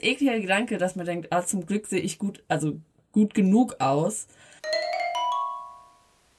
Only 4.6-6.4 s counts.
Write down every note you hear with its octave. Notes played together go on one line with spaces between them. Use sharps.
D#5
E5
F5
F#5
F5
B5
C#6